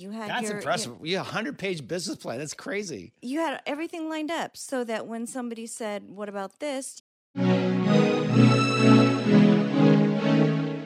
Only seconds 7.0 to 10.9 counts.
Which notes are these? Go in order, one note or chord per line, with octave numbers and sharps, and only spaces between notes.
B2 F#3 C#4
D#3 G#3 B3 D#6
B2 A3 C#4 E6
B2 A3 C#4
C#3 E3 G#3 B3
D#3 G#3 C#4
D#3 A3 C#4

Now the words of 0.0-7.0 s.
You had that's your, impressive. you had a 100 page business plan. That's crazy. You had everything lined up so that when somebody said, What about this?